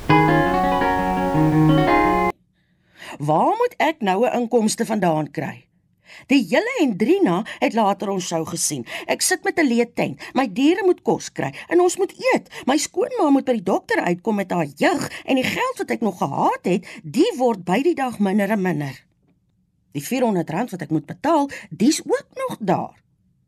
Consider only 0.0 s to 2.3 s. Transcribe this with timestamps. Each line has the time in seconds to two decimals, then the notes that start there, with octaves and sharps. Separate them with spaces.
0.09 D#3 G#4 B4
0.28 C#4 F4
0.46 F#3
0.54 F#4
0.63 C#4
0.72 B4
0.81 C#4 F#4 A#4
0.99 F#3
1.17 C#4
1.34 D#3
1.52 D#3
1.69 C#4
1.78 F#4
1.87 D#4 F4 G#4
2.05 F#3